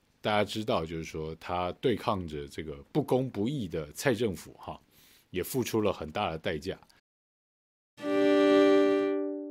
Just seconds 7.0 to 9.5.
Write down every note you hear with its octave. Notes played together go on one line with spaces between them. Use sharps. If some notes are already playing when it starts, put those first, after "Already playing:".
D4 G4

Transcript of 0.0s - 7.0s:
大家知道，就是说他对抗着这个不公不义的蔡政府，哈，也付出了很大的代价，